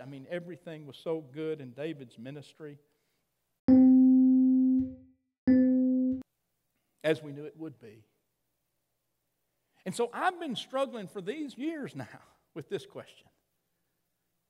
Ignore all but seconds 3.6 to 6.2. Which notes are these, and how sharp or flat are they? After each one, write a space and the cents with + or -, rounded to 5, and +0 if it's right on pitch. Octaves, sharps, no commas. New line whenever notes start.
C4 -20
C4 -35